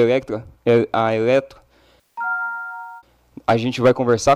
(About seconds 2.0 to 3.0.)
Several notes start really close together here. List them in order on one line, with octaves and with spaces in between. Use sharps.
A#5 F6 F#5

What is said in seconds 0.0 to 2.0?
Electra, é, a Eletro.